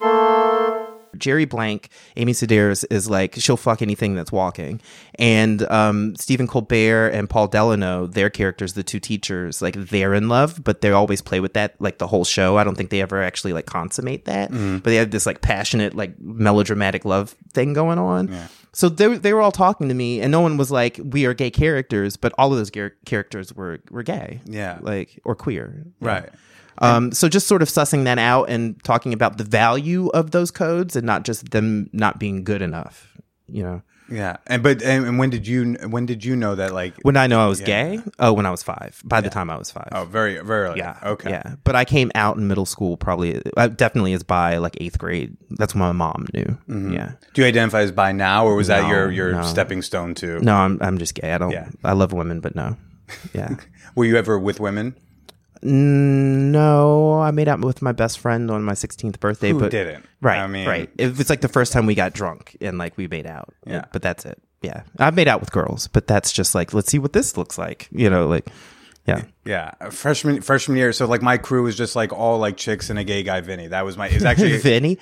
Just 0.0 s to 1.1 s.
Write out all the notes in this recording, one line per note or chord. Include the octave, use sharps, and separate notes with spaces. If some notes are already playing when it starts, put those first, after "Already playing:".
A3 A#3 A4 C6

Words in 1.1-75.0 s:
Jerry Blank, Amy Sedaris is like she'll fuck anything that's walking, and um, Stephen Colbert and Paul Dinello, their characters, the two teachers, like they're in love, but they always play with that like the whole show. I don't think they ever actually like consummate that, but they had this like passionate, like melodramatic love thing going on. So they they were all talking to me, and no one was like, "We are gay characters," but all of those gar- characters were were gay, Yeah. like or queer, Right. um, so just sort of sussing that out and talking about the value of those codes and not just them not being good enough. You know, Yeah. And but and, and when did you when did you know that like when I know I was gay, oh, when I was five. By the time I was five, oh very very early. yeah, Okay. yeah. But I came out in middle school, probably uh, definitely is by like eighth grade. That's when my mom knew. Yeah. Do you identify as bi now, or was that your your no. stepping stone to? No, I'm I'm just gay. I don't. Yeah. I love women, but no. Yeah. Were you ever with women? No, I made out with my best friend on my 16th birthday, Who but didn't? Right, I mean- right. It was like the first time we got drunk and like we made out. Yeah. but that's it. Yeah, I've made out with girls, but that's just like let's see what this looks like. You know, like yeah. Yeah, freshman freshman year. So like my crew was just like all like chicks and a gay guy, Vinny. That was my. It's actually Vinny?